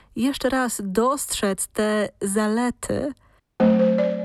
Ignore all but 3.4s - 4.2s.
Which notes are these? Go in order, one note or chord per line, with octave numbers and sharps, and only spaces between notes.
F#3 A3 C4 C5
C5
D5